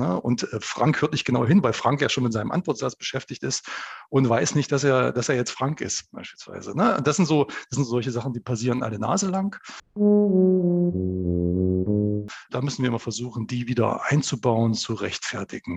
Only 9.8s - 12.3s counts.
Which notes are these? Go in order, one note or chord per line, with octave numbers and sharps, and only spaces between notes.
G#3
F#3
F3
F#2
F2
F#2
G#2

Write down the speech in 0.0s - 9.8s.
Ne? Und äh, Frank hört nicht genau hin, weil Frank ja schon mit seinem Antwortsatz beschäftigt ist und weiß nicht, dass er, dass er jetzt Frank ist, beispielsweise. Ne? Das sind so, das sind solche Sachen, die passieren alle Nase lang.